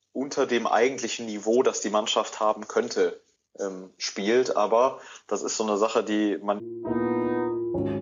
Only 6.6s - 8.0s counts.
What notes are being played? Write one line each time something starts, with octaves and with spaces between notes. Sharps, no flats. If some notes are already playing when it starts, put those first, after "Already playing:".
Already playing: A#2 E4
A#2 A#3 B3 D#4 E4
G#1 G#2 F#3 C#4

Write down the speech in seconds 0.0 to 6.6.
unter dem eigentlichen Niveau, das die Mannschaft haben könnte, ähm, spielt. Aber das ist so eine Sache, die man